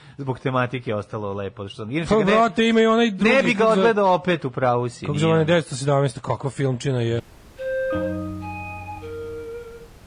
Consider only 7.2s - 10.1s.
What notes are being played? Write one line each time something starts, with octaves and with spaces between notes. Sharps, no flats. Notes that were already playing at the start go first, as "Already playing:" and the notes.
C5
F#2 D#4 D#6
G#5
A#4